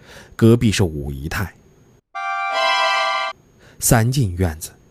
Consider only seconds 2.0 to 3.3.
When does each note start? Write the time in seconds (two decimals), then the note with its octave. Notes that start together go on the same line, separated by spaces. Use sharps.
2.15 F5 G5 D6
2.52 E5 B5 C6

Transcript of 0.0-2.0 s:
隔壁是五姨太。